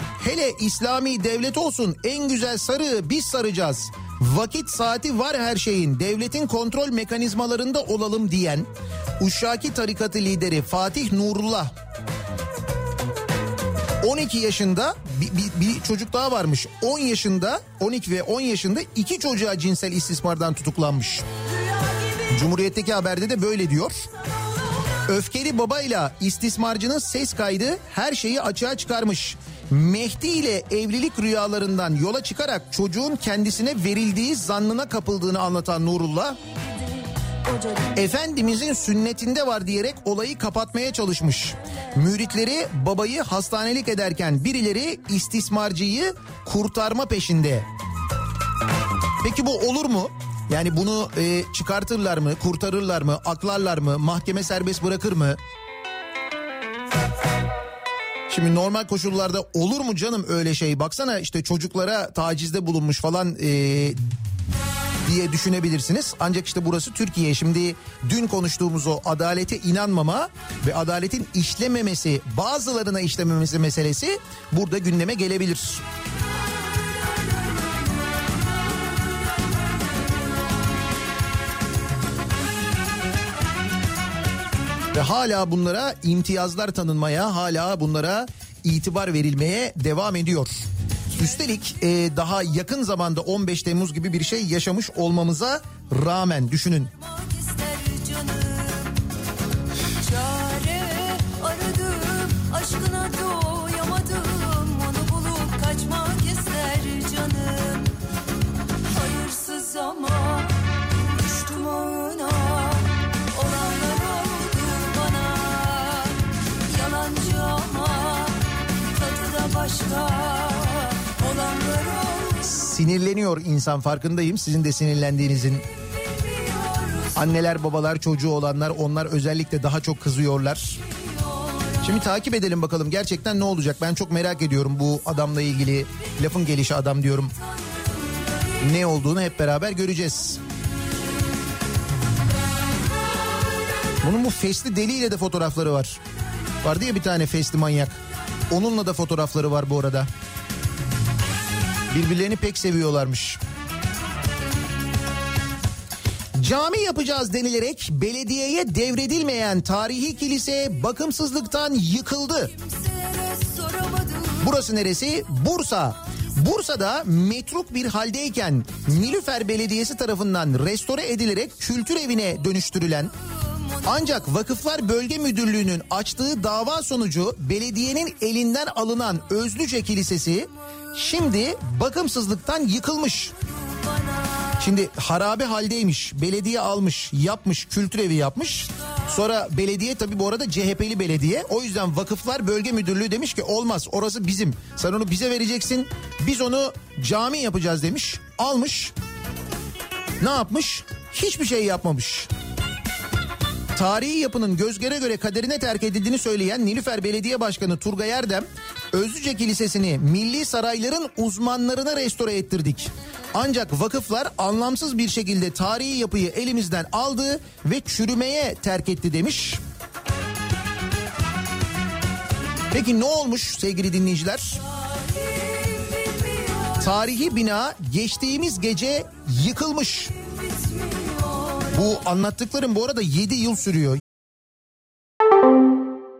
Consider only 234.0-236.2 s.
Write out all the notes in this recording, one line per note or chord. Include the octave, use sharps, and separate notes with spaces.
A4
G4
C4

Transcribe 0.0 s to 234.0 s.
Hele İslami devlet olsun en güzel sarığı biz saracağız. Vakit saati var her şeyin devletin kontrol mekanizmalarında olalım diyen Uşaki tarikatı lideri Fatih Nurullah 12 yaşında bir, bir, bir çocuk daha varmış. 10 yaşında 12 ve 10 yaşında iki çocuğa cinsel istismardan tutuklanmış. Cumhuriyet'teki haberde de böyle diyor. Öfkeli babayla istismarcının ses kaydı her şeyi açığa çıkarmış. Mehdi ile evlilik rüyalarından yola çıkarak çocuğun kendisine verildiği zannına kapıldığını anlatan Nurullah, Efendimizin sünnetinde var diyerek olayı kapatmaya çalışmış. Müritleri babayı hastanelik ederken birileri istismarcıyı kurtarma peşinde. Peki bu olur mu? Yani bunu e, çıkartırlar mı, kurtarırlar mı, aklarlar mı, mahkeme serbest bırakır mı? Şimdi normal koşullarda olur mu canım öyle şey? Baksana işte çocuklara tacizde bulunmuş falan e, diye düşünebilirsiniz. Ancak işte burası Türkiye. Şimdi dün konuştuğumuz o adalete inanmama ve adaletin işlememesi, bazılarına işlememesi meselesi burada gündeme gelebilir. Ve hala bunlara imtiyazlar tanınmaya, hala bunlara itibar verilmeye devam ediyor. Üstelik e, daha yakın zamanda 15 Temmuz gibi bir şey yaşamış olmamıza rağmen düşünün. ister başka Olanlar Sinirleniyor insan farkındayım sizin de sinirlendiğinizin. Anneler babalar çocuğu olanlar onlar özellikle daha çok kızıyorlar. Şimdi takip edelim bakalım gerçekten ne olacak ben çok merak ediyorum bu adamla ilgili lafın gelişi adam diyorum. Ne olduğunu hep beraber göreceğiz. Bunun bu fesli deliyle de fotoğrafları var. Vardı ya bir tane fesli manyak. Onunla da fotoğrafları var bu arada. Birbirlerini pek seviyorlarmış. Cami yapacağız denilerek belediyeye devredilmeyen tarihi kilise bakımsızlıktan yıkıldı. Burası neresi? Bursa. Bursa'da metruk bir haldeyken Nilüfer Belediyesi tarafından restore edilerek kültür evine dönüştürülen ancak Vakıflar Bölge Müdürlüğü'nün açtığı dava sonucu belediyenin elinden alınan Özlüce Kilisesi şimdi bakımsızlıktan yıkılmış. Şimdi harabe haldeymiş. Belediye almış, yapmış, kültür evi yapmış. Sonra belediye tabii bu arada CHP'li belediye. O yüzden Vakıflar Bölge Müdürlüğü demiş ki olmaz orası bizim. Sen onu bize vereceksin. Biz onu cami yapacağız demiş. Almış. Ne yapmış? Hiçbir şey yapmamış. Tarihi yapının göz göre kaderine terk edildiğini söyleyen Nilüfer Belediye Başkanı Turgay Erdem, Özlüce Kilisesi'ni milli sarayların uzmanlarına restore ettirdik. Ancak vakıflar anlamsız bir şekilde tarihi yapıyı elimizden aldı ve çürümeye terk etti demiş. Peki ne olmuş sevgili dinleyiciler? Tarihi bina geçtiğimiz gece yıkılmış. Bu anlattıklarım bu arada 7 yıl sürüyor.